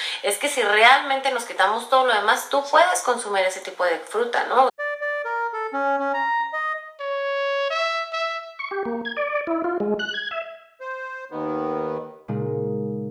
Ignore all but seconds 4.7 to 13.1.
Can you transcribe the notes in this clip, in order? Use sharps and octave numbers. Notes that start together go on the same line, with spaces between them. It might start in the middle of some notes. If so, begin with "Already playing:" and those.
D5
D5
A#4
A4
C#4
C#4
A#5
D#5
C#5
E5
E5
C#6
G4
A#3
G#6
D5
E4
F4
G#3
F#6
G#6
E5
C5
D#2 D#3 B3
A#2 C#3 G#3 D#4 G#4